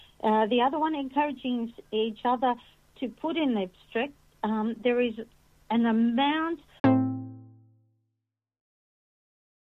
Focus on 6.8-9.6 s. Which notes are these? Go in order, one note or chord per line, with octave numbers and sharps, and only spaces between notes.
A2 C4